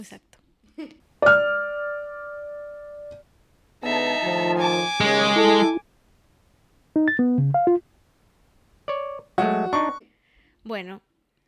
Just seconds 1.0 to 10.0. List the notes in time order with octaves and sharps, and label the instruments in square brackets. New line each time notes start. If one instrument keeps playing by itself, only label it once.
[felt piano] D5 F6
[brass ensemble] D3 G#3 B3 [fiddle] D#4 E5 [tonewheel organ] A5
[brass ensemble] A2 D#3 F3
[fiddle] G#5 D6
[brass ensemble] D#2 C#3 [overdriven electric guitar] G#3
[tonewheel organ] E4 [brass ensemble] A4
[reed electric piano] D#4
A6
B3
C#3
F5
F4
[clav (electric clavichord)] C#5 D5
[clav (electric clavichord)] F#3 G#3 A3 [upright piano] F#4
[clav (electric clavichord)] D4 D#4 [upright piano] C#6